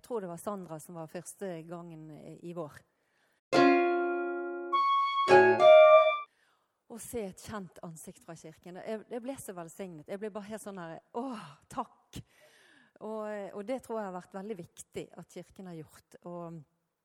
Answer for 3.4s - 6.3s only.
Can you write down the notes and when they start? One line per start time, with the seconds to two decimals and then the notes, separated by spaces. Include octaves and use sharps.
3.53 C#4 F4 C5
4.73 C#6
5.28 A2 F#4 C#5 G#5
5.60 D#5 F5 D6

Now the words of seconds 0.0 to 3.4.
Jeg tror det var Sandra som var første gangen eh, i vår.